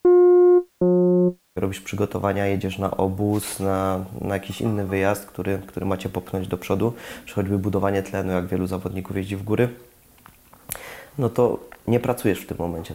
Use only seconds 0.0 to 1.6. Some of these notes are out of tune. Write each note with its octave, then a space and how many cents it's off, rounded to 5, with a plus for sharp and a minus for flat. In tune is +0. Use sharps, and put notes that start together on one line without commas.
F4 +35
F3 +45